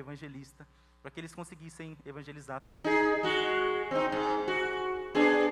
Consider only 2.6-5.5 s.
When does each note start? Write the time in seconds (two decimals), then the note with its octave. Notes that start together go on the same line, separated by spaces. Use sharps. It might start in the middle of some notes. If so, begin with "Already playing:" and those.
2.84 D#4 G#4
3.23 G#3 F#4
3.91 C4 D#4
4.12 G#2
4.48 F#4
5.15 B3 D4 G#4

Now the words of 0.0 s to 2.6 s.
evangelista, para que eles conseguissem evangelizar,